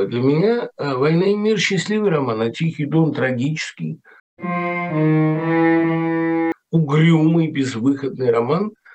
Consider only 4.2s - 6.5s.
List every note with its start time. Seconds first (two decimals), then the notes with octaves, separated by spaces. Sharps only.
4.45 F3
4.93 D#3
5.41 E3
5.89 E3